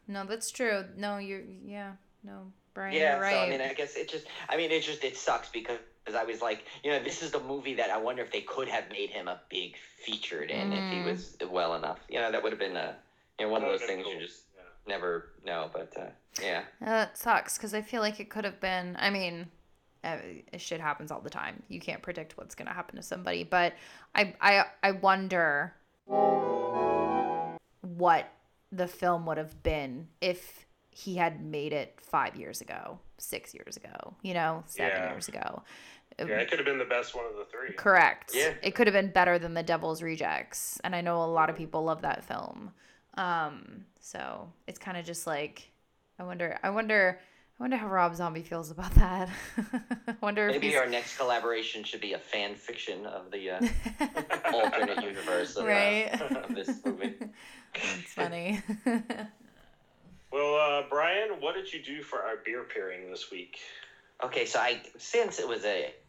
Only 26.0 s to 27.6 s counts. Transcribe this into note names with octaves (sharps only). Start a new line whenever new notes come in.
E3 G#3 C4 G4
A#2 B4
E2 A3 E4 F#4 G#5
F2 B3 E4 F#4 B4 G5
E3